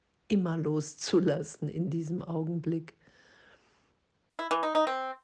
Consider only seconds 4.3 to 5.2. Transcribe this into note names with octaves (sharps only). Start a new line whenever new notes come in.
E4
E3
D#4
D#4
C4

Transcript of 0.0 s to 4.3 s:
immer loszulassen in diesem Augenblick.